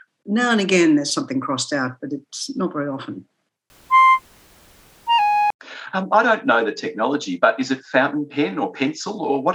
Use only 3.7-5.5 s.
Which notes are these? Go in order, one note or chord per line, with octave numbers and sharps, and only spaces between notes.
C6
A#5
G#5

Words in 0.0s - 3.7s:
now and again there's something crossed out, but it's not very often.